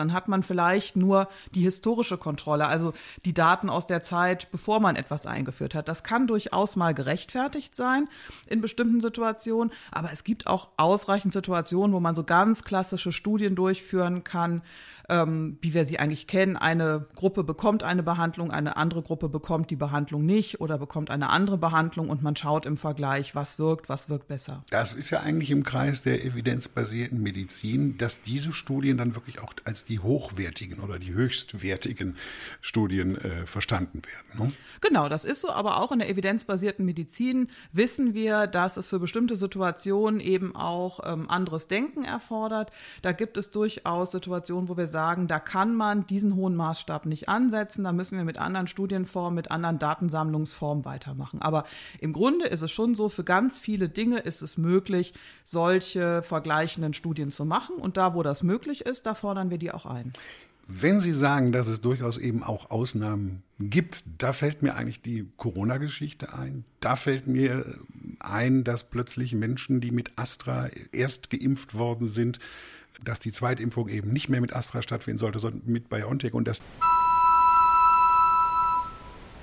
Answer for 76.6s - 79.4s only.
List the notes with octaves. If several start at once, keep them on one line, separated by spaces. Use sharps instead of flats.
B5 E6